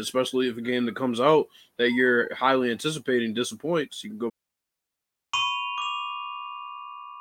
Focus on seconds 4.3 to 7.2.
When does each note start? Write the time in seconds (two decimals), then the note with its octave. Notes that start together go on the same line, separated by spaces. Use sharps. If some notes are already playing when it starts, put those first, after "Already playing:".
5.33 B5 C#6 D#7 F7
5.78 D6 F7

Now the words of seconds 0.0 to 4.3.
Especially if a game that comes out that you're highly anticipating disappoints, you can go